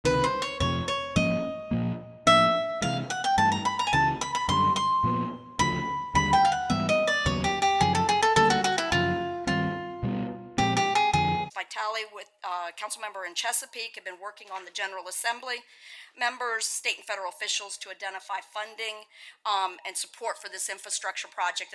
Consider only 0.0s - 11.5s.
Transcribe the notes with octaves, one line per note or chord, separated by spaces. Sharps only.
C#2 C3 D#3 B4
C5
C#5
F2 C3 F3 A3 C#5
C#5
G#2 F3 A#3 C#4 D#5
A#2 F3 A#3
A2 F3 A#3 D4 E5
C3 E3 G#3 F5
F#5
G5
G2 E3 A3 A5
A#5
B5
A#5
G#5
C#2 C#3 E3 A5
B5
B5
F#2 D3 G3 C6
C6
A#2 F3 G#3 B3
D2 C#3 F3 A3 B5
D#2 D3 G3 B5
G5
F5
F#5
G#2 E3 G3 B3 E5
D#5
D5
D#2 C#3 F#3 B3 C#5
G4
G4
F#2 C#3 F3 G#4
A4
G#4
A4
D2 D3 G3 A#3 A4
F#4
F#4
E4
F#2 C#3 F3 F4
G2 D#3 G3 C4 F4
B2 G3 B3
A#2 F3 G#3 C4 G4
G4
G#4
F2 D3 F3 G#4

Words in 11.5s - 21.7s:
Vitale with uh, council member in Chesapeake have been working on the General Assembly members, state and federal officials to identify funding um, and support for this infrastructure project.